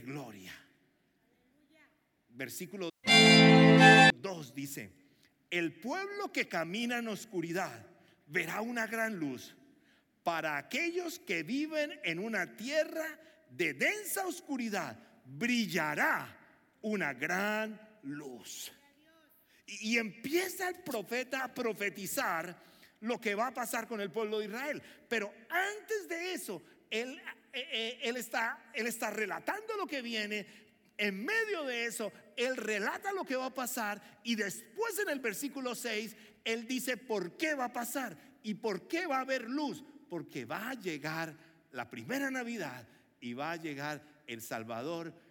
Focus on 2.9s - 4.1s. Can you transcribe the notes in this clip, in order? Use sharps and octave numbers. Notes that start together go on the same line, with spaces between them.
E3 A3 C4 F5 G5
G5 A5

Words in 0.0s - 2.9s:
gloria. Versículo